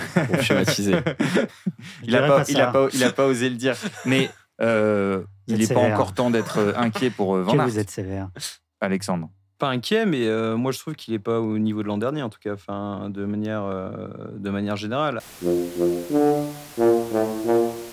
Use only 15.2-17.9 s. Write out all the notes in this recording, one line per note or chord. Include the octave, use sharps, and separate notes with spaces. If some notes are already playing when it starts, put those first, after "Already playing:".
F2
F2
D3
A#2
A2
A#2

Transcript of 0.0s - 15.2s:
pour schématiser. il n'a pas, pas, il a pas osé le dire. Mais euh, il n'est pas encore temps d'être euh, inquiet pour euh, Van Aert. vous êtes sévère. Alexandre. Pas inquiet, mais moi je trouve qu'il n'est pas au niveau de l'an dernier, en tout cas, enfin, de, manière, de manière générale.